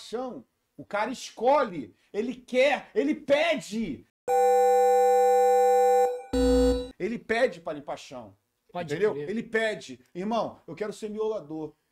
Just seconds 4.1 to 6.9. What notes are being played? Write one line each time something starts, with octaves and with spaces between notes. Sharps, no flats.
B4 G5
A#1 C4 B4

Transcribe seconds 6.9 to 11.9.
Ele pede pra limpar chão. Pode entendeu? crer. Ele pede, irmão, eu quero ser miolador.